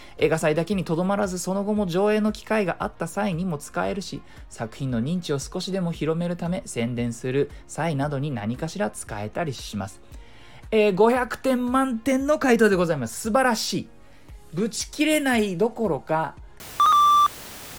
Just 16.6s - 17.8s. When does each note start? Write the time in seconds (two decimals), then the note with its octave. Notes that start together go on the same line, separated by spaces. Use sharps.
16.80 D6
16.86 D#6
16.93 D6